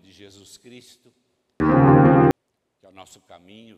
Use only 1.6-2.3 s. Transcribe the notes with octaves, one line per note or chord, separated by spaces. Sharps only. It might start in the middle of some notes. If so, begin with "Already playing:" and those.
Already playing: D#2
C#3 F3 C4
D#2
C#3 F3 C4